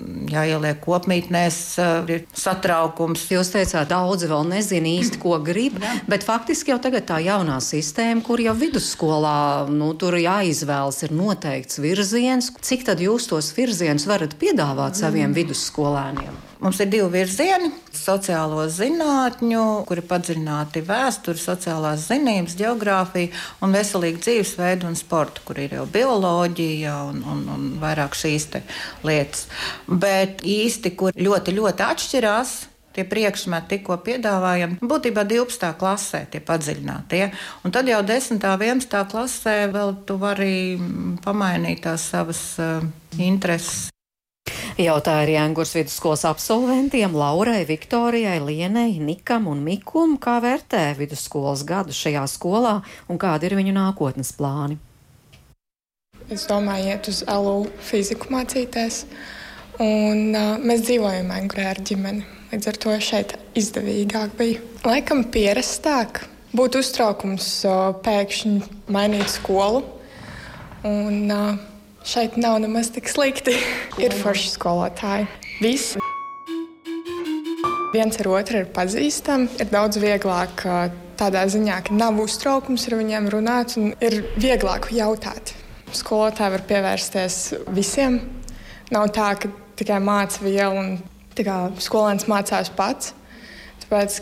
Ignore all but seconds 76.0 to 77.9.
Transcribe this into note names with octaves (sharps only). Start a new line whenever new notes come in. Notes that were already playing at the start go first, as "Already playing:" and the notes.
Already playing: C#6
E4
E4
F4
D#4
E4
E4
F4 D6